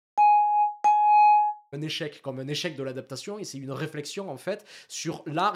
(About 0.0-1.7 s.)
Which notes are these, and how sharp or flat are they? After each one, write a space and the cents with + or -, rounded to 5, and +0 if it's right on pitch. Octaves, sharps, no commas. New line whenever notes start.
G#5 +5
G#5 +15